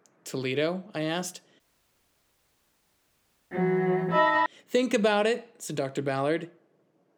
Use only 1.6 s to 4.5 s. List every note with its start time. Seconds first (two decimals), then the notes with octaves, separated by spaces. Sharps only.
3.52 E3 F#3
4.11 D#4 D#5 E5 A5 B5